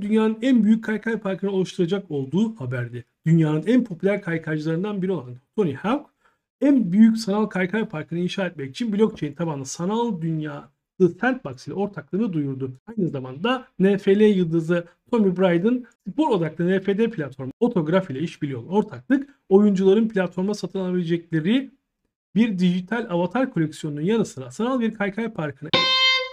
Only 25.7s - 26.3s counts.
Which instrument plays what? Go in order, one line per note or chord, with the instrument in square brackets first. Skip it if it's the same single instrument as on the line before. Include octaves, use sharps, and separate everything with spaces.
[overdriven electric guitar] C5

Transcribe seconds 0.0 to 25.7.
dünyanın en büyük kaykay parkını oluşturacak olduğu haberdi. Dünyanın en popüler kaykaycılarından biri olan Tony Hawk en büyük sanal kaykay parkını inşa etmek için blockchain tabanlı sanal dünya The Sandbox ile ortaklığını duyurdu. Aynı zamanda NFL yıldızı Tommy Brydon spor odaklı NFD platformu Otograf ile işbirliği olan ortaklık oyuncuların platforma satın alabilecekleri bir dijital avatar koleksiyonunun yanı sıra sanal bir kaykay parkına